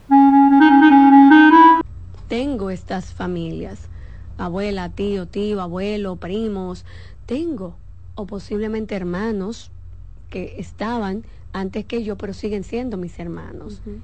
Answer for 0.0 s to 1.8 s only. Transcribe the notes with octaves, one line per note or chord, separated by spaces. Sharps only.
C#4
C#4
C#4
D#4
C#4
D#4
C#4
C#4
D#4
E4